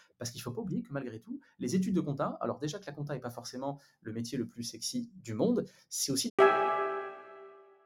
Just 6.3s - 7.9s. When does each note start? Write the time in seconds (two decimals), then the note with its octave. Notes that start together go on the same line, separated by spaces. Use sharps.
6.39 G4 E5 G#5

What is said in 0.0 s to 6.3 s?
parce qu'il ne faut pas oublier que malgré tout, les études de compta, alors déjà que la compta n'est pas forcément le métier le plus sexy du monde, c'est aussi